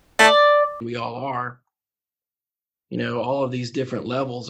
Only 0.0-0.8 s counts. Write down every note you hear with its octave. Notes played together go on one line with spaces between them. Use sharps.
A3 D5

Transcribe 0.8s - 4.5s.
we all are. You know, all of these different levels